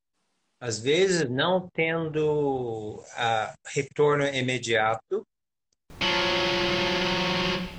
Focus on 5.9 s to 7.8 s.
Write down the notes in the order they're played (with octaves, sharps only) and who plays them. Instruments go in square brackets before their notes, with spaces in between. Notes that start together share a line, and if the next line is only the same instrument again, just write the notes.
[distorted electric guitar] F3 F#3